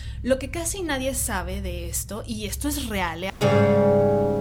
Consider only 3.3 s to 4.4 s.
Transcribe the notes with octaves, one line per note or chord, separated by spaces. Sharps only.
G#2 C#3 G3